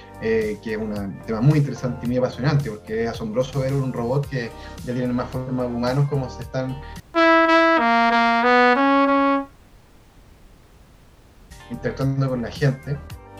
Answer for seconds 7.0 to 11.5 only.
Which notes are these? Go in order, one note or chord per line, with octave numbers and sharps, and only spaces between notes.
E4
E4
A#3
A#3
B3
C#4
C#4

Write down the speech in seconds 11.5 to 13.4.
interactuando con la gente.